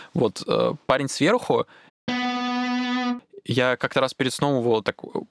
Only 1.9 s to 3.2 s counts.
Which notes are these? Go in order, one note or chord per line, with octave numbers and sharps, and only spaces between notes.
B3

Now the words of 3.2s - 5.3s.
я как-то раз перед сном его так